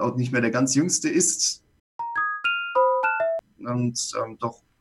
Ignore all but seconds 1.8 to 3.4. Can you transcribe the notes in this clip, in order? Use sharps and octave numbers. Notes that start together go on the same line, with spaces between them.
A#5
D#6 G#6
F6 D#7 F7
C5 B5 D#6
A5 F6 F#6 E7
E5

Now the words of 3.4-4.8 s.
und ähm, doch